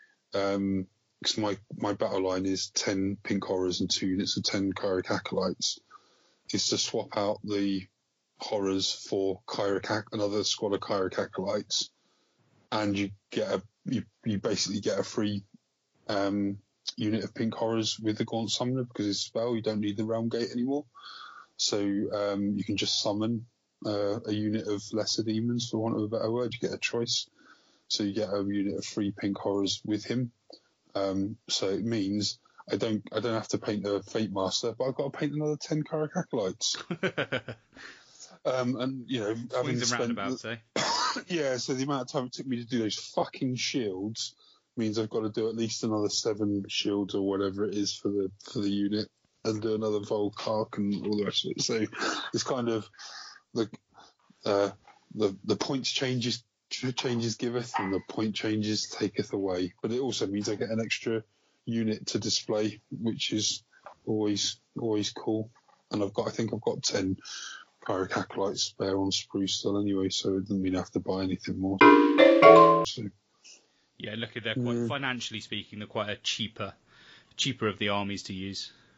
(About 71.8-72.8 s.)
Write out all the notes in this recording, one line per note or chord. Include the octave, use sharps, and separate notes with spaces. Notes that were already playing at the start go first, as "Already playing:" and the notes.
C#4 D4 F4 G4 G#4 A#4
E4 C5 C#5 D#5
E3 E4 G#4 A4 E5 F#5
C6